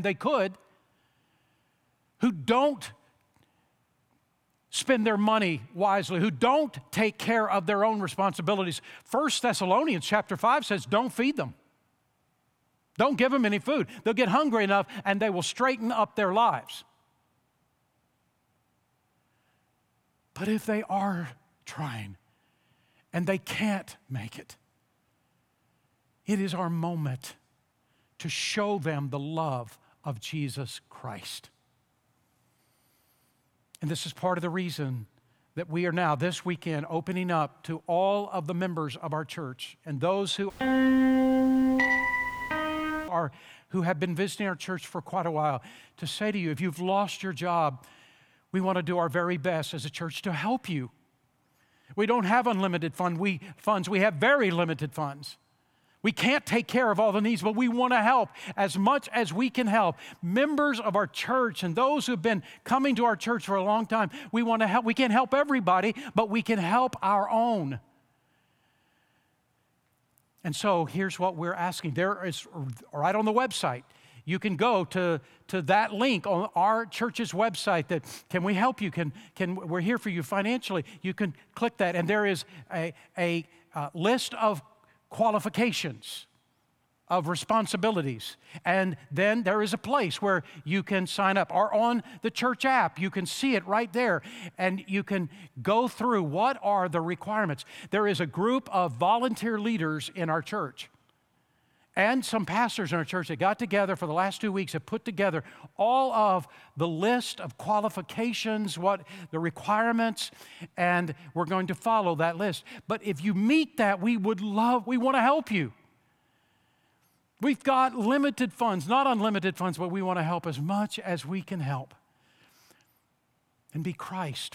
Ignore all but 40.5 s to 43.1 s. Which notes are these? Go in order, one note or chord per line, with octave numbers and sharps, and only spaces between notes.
C4
B5
D#4